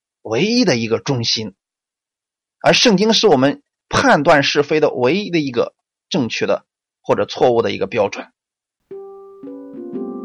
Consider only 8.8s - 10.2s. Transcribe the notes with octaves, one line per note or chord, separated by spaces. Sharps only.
G4
C#4 B4
A#3 B3 C#4 F4
G3 A3 B3 C4 G4 A4